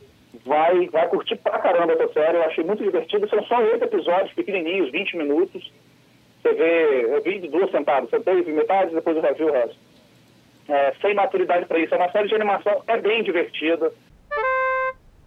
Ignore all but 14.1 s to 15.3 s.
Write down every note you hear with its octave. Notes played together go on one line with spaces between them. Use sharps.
D5
A4
C5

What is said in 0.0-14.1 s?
vai, vai curtir pra caramba essa série, eu achei muito divertido, são só oito episódios pequenininhos, 20 minutos, você vê, eu vi de duas sentadas, sentei, vi metade, depois eu revi o resto. É, sem maturidade para isso, é uma série de animação, é bem divertida,